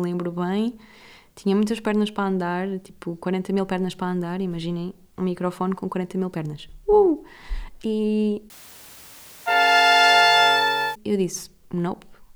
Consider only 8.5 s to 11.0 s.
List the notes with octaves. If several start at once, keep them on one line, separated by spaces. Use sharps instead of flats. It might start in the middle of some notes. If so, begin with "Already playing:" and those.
C#3 A#4 F5 A5